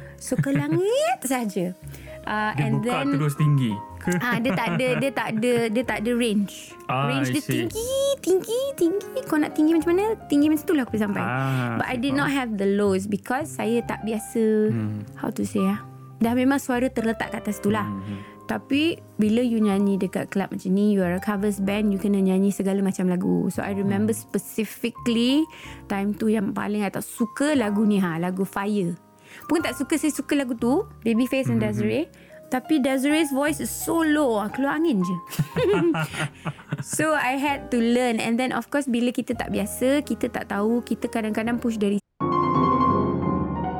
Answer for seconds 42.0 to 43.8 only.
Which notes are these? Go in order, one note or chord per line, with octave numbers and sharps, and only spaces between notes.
F2 D3 F3 C#6
C6
C6
F1 E2 C3 C#6
C6
C#6
C6
G#1 F#2 C#3 F3 G#3
D#2 D3 F#3 C6
E3 A#5
F#5